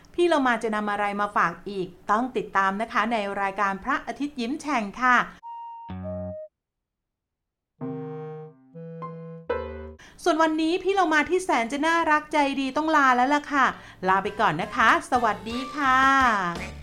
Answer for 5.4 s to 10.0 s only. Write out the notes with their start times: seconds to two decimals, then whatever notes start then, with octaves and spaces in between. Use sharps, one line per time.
5.43 A#5
5.90 F#2
6.04 D#5
7.81 C3 D#3
8.75 E3
9.02 C6
9.49 D#2 A4 B4 C5